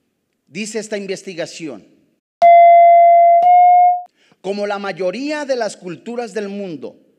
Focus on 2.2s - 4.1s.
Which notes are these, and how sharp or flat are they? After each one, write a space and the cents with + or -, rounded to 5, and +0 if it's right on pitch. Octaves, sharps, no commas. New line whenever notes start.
F5 -30
F5 +40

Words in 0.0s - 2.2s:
Dice esta investigación,